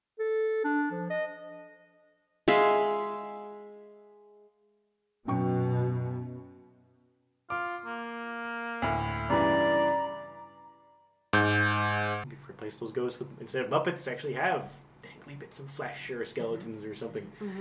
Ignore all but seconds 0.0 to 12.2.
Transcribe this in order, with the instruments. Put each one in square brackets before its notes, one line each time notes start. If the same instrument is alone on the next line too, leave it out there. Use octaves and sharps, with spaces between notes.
[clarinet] A4
D4
F3
D#5
[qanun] G#3 E5 F5
[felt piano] F#2 G5 C#6 [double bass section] B2
[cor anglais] F4 [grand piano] D6
[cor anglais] A#3
[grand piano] D2 A2
[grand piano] G2 C#3 E3 [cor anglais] D5 [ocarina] A#5
[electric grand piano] G#2 G6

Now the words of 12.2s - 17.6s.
replace those ghosts with instead of Muppets, actually have dangly bits of flesh or skeletons or something.